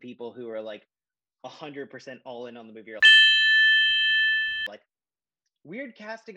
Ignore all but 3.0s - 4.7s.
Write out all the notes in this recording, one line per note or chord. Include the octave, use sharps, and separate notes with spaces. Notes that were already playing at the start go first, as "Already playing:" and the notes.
A6 E7 G7